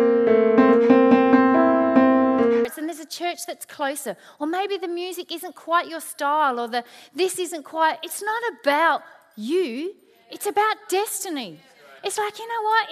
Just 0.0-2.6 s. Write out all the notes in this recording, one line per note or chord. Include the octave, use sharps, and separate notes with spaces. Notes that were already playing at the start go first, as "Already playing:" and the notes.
Already playing: A#3 C4
A3
C4
A#3
C4
C4
C4
E4
C4
A#3